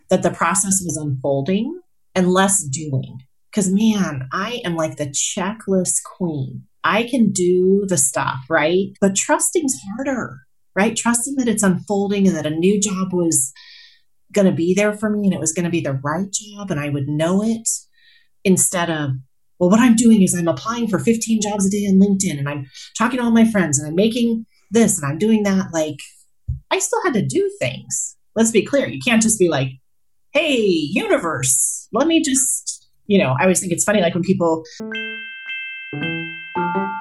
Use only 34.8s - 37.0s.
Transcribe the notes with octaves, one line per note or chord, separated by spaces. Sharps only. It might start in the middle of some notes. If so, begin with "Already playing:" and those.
Already playing: A3
G6 C7 E7 G7
G6 C7 E7 G7
D3
E3 G6 C7 E7 G7
F3 A5 D6 F6
G3